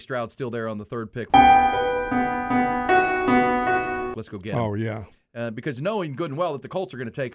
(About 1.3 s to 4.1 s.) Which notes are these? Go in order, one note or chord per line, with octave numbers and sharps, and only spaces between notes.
B3 G5
B4
B3
B3
F#4
B3
F#4